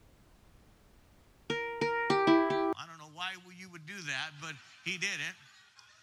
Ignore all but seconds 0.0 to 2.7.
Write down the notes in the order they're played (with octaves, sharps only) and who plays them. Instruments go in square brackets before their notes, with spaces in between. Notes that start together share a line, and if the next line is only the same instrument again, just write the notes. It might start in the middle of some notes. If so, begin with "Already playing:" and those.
[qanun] A#4
A#4
G4
E4
G4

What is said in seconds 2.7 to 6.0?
I don't know why you would do that, but he did it.